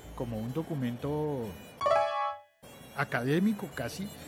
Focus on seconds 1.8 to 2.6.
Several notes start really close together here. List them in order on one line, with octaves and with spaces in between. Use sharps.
C#6 D5 E5 G#5